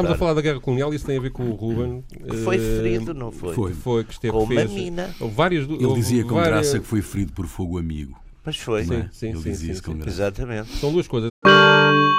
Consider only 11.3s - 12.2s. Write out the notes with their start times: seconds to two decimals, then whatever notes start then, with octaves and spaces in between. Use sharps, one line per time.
11.45 D3 G3 D4 G4 A#4 C#6 G6 F#7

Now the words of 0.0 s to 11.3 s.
Estamos a falar da guerra colonial e isso tem a ver com o Ruben. Que foi eh, ferido, não foi? Foi, foi que esteve com fez, uma mina. Várias, Ele dizia com várias... graça que foi ferido por fogo amigo. Mas foi. Sim, sim, Ele sim, dizia sim, isso com graça. Exatamente. São duas coisas.